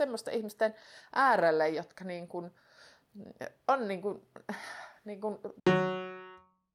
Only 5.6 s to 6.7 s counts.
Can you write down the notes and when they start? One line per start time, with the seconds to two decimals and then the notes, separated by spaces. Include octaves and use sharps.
5.66 F#3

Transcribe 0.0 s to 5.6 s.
semmoisten ihmisten äärelle, jotka niin kuin, on niin kuin, niin kuin,